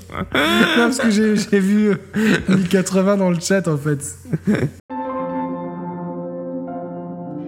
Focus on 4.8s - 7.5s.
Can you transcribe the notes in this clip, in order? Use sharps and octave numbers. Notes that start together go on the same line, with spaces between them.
C4 A5
C4 C6
F3
C4 A5
F3
F3
F3
F3
C4
C4
C4
C4
C4 F5
F3
F3
F3
D3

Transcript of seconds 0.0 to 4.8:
Non, parce que j'ai vu euh, 1080 dans le chat en fait.